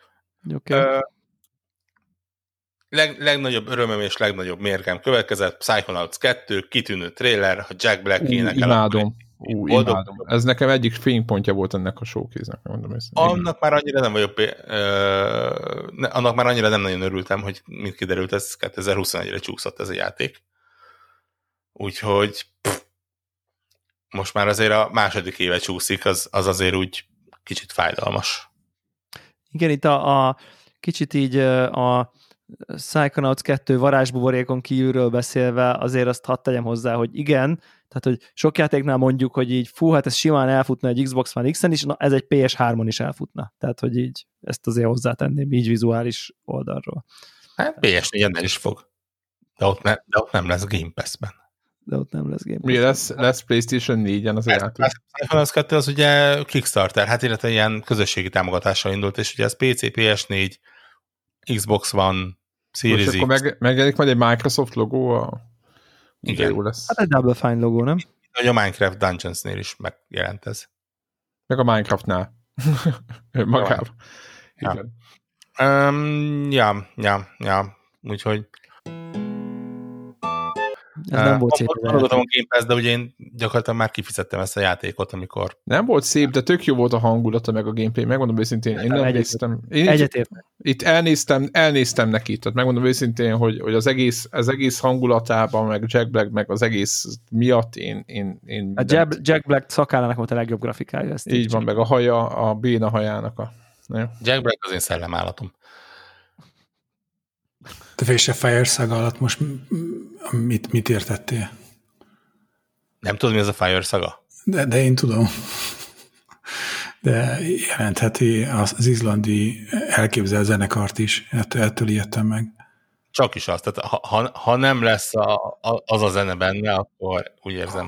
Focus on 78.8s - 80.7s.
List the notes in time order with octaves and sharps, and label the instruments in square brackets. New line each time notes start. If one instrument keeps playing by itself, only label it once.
[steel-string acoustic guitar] E3
B2 G#3
[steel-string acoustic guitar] E2 E5 A5 [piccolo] D6
[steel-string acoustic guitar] G#4 C5 [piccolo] A5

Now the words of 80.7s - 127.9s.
Ez nem volt szép. Ott a Game Pass, de ugye én gyakorlatilag már kifizettem ezt a játékot, amikor Nem volt szép, de tök jó volt a hangulata, meg a gameplay. Megmondom őszintén, én nem Egyetért. néztem. Én itt, Egyetért. itt elnéztem, elnéztem neki. Tehát megmondom őszintén, hogy, hogy az, egész, az egész hangulatában, meg Jack Black, meg az egész miatt én, én, én A Jack, Jack Black szakállának volt a legjobb grafikája. Ezt így van, meg a haja, a béna hajának a... Jó. Jack Black az én szellemállatom. Te és a Fire Saga alatt most mit, mit értettél? Nem tudod, mi az a Fire Saga? De, de én tudom. De jelentheti az, az izlandi elképzelt zenekart is. Ettől, ettől ijedtem meg. Csak is azt. Tehát ha, ha, ha nem lesz a, a, az a zene benne, akkor úgy érzem,